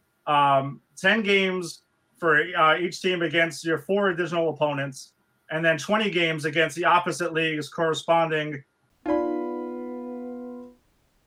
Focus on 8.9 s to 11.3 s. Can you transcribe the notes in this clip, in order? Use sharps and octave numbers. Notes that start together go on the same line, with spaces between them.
B3 D#4 F4 D5 B5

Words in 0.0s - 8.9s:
um, 10 games for uh, each team against your four additional opponents, and then 20 games against the opposite leagues corresponding.